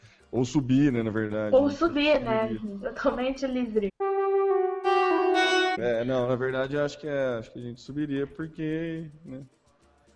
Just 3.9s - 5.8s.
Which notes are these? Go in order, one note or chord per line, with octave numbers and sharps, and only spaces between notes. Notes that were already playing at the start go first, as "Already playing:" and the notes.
G4
G4
G4
F#4
F#4 G4
F#4
E4
F#4
E4 F#4
F#4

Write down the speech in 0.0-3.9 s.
Ou subir, né, na verdade. Ou subir, né? Totalmente livre.